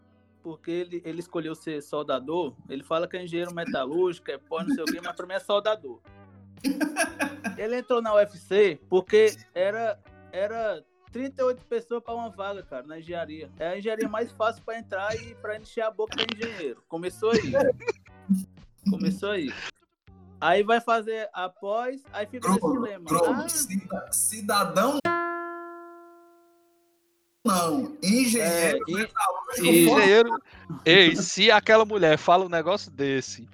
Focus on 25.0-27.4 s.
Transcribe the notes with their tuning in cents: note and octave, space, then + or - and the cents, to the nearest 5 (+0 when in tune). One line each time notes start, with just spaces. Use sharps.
F4 -30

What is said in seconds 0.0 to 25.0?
porque ele, ele escolheu ser soldador. Ele fala que é engenheiro metalúrgico, é pó, não sei o quê, mas pra mim é soldador. Ele entrou na UFC porque era, era 38 pessoas para uma vaga, cara, na engenharia. É a engenharia mais fácil para entrar e para encher a boca para engenheiro. Começou aí. Começou aí. Aí vai fazer após, aí fica nesse Bruno, dilema. Bruno, Ah, cida- cidadão